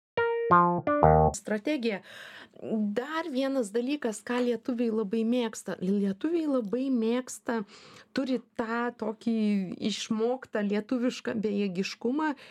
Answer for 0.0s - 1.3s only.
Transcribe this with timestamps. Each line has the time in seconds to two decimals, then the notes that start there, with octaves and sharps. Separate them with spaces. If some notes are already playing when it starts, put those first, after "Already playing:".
0.17 A#4
0.51 F3
0.87 D4
1.03 D#2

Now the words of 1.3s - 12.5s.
strategija. Dar vienas dalykas, ką lietuviai labai mėgsta. Lietuviai labai mėgsta, turi tą tokį išmoktą lietuvišką bejėgiškumą